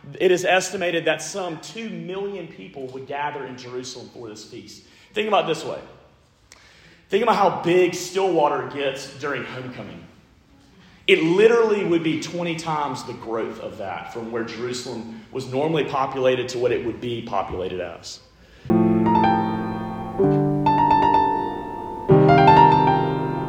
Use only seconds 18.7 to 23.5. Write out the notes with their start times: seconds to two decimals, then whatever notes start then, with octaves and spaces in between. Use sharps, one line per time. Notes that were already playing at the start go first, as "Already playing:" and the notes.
Already playing: A2 F3 A3
19.06 A#5
19.15 A5
19.24 G5
20.19 D3 G3
20.66 A5
20.78 A#5
20.91 A5
21.02 A#5
21.14 A5
22.09 C3 D#3 G3
22.29 F5
22.38 G5
22.47 A5
22.57 A#5
22.72 A5
22.87 G5